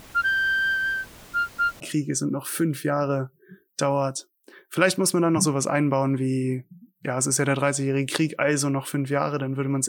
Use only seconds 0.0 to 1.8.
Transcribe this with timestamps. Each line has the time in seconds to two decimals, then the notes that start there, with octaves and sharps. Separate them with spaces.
0.15 F6
0.24 G6
1.34 F6
1.59 F6